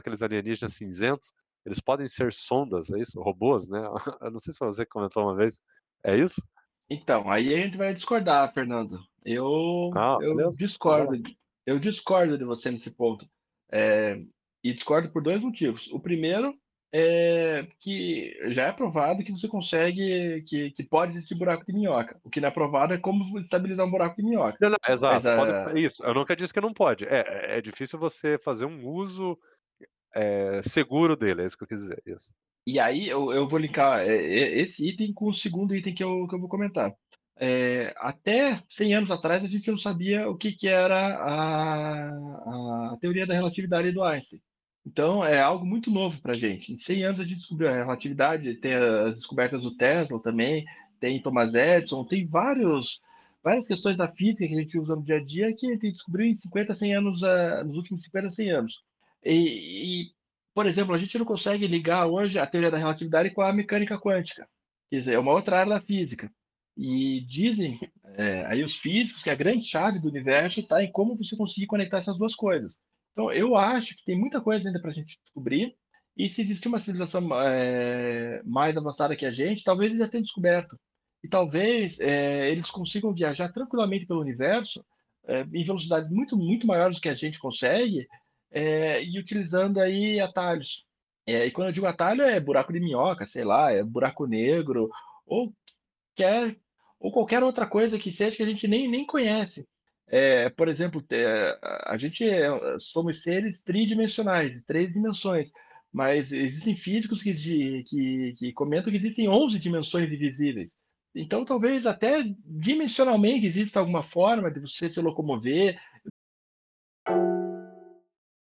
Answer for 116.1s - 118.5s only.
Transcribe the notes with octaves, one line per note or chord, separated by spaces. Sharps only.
F#3 F4 G4 A4 E5 F#5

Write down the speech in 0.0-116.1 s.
aqueles alienígenas cinzentos, eles podem ser sondas, é isso? Robôs, né? Eu não sei se você comentou uma vez. É isso? Então, aí a gente vai discordar, Fernando. Eu, ah, eu discordo. Eu discordo de você nesse ponto. É, e discordo por dois motivos. O primeiro é, que já é provado que você consegue, que, que pode existir buraco de minhoca. O que não é provado é como estabilizar um buraco de minhoca. Não, não, exato, Mas, pode, isso. Eu nunca disse que não pode. É, é difícil você fazer um uso é, seguro dele, é isso que eu quis dizer. Isso. E aí eu, eu vou linkar é, é, esse item com o segundo item que eu, que eu vou comentar. É, até 100 anos atrás a gente não sabia o que, que era a, a teoria da relatividade do Einstein. Então, é algo muito novo para a gente. Em 100 anos a gente descobriu a relatividade, tem as descobertas do Tesla também, tem Thomas Edison, tem vários, várias questões da física que a gente usa no dia a dia que a gente descobriu em 50, 100 anos, uh, nos últimos 50, 100 anos. E, e, por exemplo, a gente não consegue ligar hoje a teoria da relatividade com a mecânica quântica. Quer dizer, é uma outra área da física. E dizem é, aí os físicos que a grande chave do universo está em como você conseguir conectar essas duas coisas. Então, eu acho que tem muita coisa ainda para a gente descobrir. E se existir uma civilização é, mais avançada que a gente, talvez eles já tenham descoberto. E talvez é, eles consigam viajar tranquilamente pelo universo é, em velocidades muito, muito maiores do que a gente consegue é, e utilizando aí atalhos. É, e quando eu digo atalho, é buraco de minhoca, sei lá, é buraco negro, ou, quer, ou qualquer outra coisa que seja que a gente nem, nem conhece. É, por exemplo, a gente é, somos seres tridimensionais, três dimensões, mas existem físicos que, que, que comentam que existem 11 dimensões invisíveis. Então, talvez até dimensionalmente exista alguma forma de você se locomover. Eu